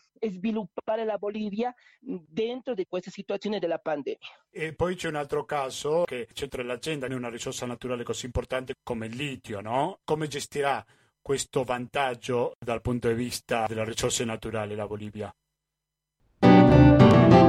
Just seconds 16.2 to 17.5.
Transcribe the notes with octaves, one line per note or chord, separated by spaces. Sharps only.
B2 F#3 B3 D4 G4
D2 C3 D#3 D4
G2 B2 G3 A3 A#3
E3 F#3
B2 F3 C4 E4 G4